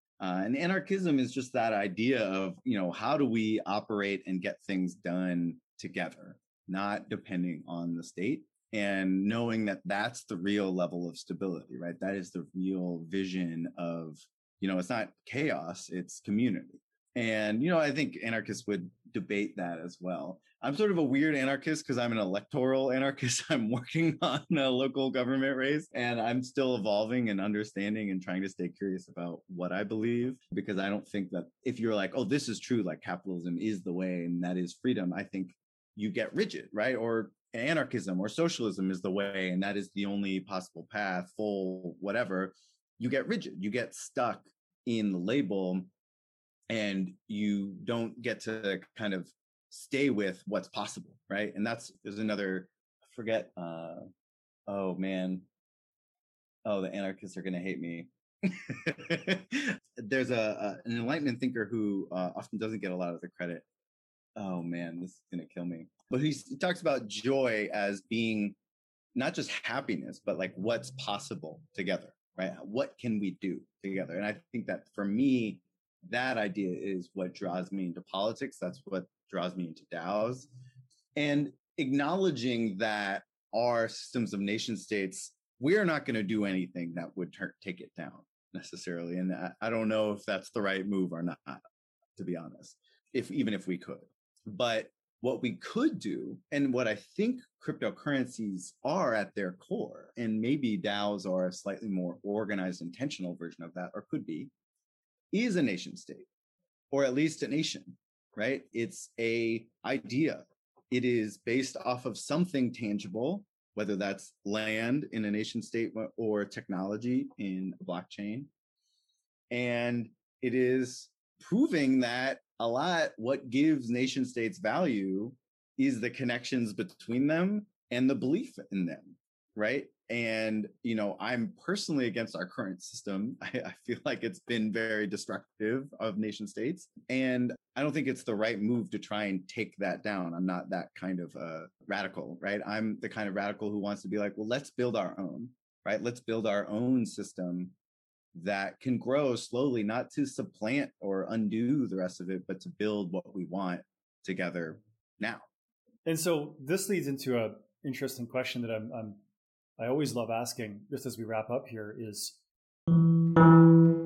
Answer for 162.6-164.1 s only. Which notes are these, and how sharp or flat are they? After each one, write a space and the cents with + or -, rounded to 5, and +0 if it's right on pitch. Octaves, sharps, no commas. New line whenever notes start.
E3 +10
E3 +5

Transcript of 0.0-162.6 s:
Uh, and anarchism is just that idea of, you know, how do we operate and get things done together, not depending on the state and knowing that that's the real level of stability, right? That is the real vision of, you know, it's not chaos, it's community. And, you know, I think anarchists would debate that as well. I'm sort of a weird anarchist because I'm an electoral anarchist. I'm working on a local government race and I'm still evolving and understanding and trying to stay curious about what I believe because I don't think that if you're like, oh, this is true, like capitalism is the way and that is freedom, I think you get rigid, right? Or anarchism or socialism is the way and that is the only possible path, full, whatever. You get rigid, you get stuck in the label and you don't get to kind of stay with what's possible right? And that's there's another I forget uh oh man. Oh the anarchists are going to hate me. There's a, a, an enlightenment thinker who uh, often doesn't get a lot of the credit. Oh man this is going to kill me. But he, he talks about joy as being not just happiness but like what's possible together right? What can we do together? And i think that for me that idea is what draws me into politics. That's what draws me into DAOs. And acknowledging that our systems of nation states, we're not going to do anything that would take it down necessarily. And I, I don't know if that's the right move or not, to be honest, if even if we could. But what we could do, and what I think cryptocurrencies are at their core, and maybe DAOs are a slightly more organized, intentional version of that, or could be, is a nation state or at least a nation right? It's a idea. It is based off of something tangible whether that's land in a nation state or technology in a blockchain. And it is proving that a lot what gives nation states value is the connections between them and the belief in them right and, you know, I'm personally against our current system. I, I, feel like it's been very destructive of nation states. And I don't think it's the right move to try and take that down. I'm not that kind of uh, radical, right? I'm the kind of radical who wants to be like, well, let's build our own, right? Let's build our own system that can grow slowly, not to supplant or undo the rest of it, but to build what we want together now. And so this leads into a interesting question that I'm, I'm I always love asking, just as we wrap up here, is